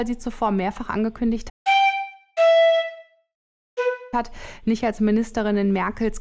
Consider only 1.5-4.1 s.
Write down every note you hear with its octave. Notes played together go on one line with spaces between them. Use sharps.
G5
E5
B4